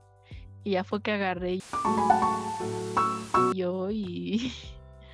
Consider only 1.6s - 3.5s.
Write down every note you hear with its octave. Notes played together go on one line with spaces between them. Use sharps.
D6
G#2 F#3 A3 A5 C#6
G#5 B5
F#5 A5
A5 C#6
A2 F#3 A3
C#6 E6
B2 F#3 C#6 E6